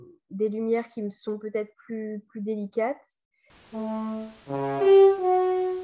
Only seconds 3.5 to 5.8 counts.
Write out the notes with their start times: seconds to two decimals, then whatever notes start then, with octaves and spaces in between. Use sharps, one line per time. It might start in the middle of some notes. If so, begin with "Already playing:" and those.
3.72 A3
4.48 C#3
4.80 G4
5.18 F#4